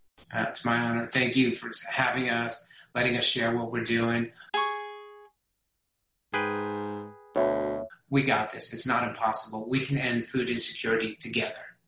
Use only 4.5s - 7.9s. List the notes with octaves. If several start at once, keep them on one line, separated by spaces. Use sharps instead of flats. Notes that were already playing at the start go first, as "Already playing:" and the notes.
G#4 C#6
G#2 G#4 B4 G5
D2 B2 C#5 E5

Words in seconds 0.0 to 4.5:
Uh, it's my honor. Thank you for having us, letting us share what we're doing.